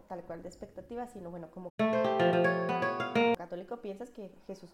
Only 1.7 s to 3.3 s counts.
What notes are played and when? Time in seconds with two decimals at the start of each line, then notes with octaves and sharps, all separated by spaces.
1.79 A3
1.93 C5
2.04 G4
2.20 F3
2.33 F3
2.44 C#5
2.69 B3
2.82 C#5
3.00 F5
3.15 A#3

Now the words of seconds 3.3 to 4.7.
católico piensas que Jesús